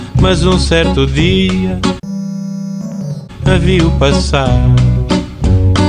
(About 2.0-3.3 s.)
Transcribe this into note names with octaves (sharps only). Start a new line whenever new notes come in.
E3 G3
F#3 A3
E3 G3
D3 F#3
C3 E3